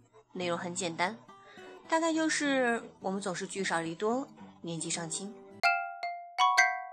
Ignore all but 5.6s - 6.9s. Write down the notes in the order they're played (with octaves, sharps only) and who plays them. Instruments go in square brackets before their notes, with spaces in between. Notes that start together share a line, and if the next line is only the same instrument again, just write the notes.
[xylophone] F5 G5 F6 E7
F5
F#5 B5 C#6
F5 F#5 G6 B6 C7